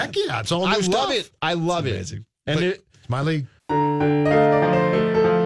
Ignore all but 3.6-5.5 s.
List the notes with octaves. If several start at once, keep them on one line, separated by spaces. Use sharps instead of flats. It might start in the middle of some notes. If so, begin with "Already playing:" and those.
D3 A#5
D3 G5
D#5
A3 F5
D5
F3
C5
A3
A4
F3